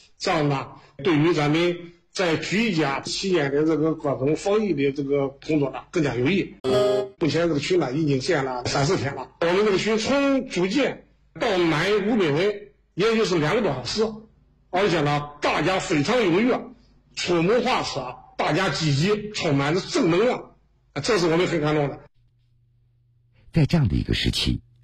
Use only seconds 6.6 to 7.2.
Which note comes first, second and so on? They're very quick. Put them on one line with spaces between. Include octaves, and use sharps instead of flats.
C3 G#2 G#3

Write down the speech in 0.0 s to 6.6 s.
这样呢，对于咱们在居家期间的这个各种防疫的这个工作呢更加有益。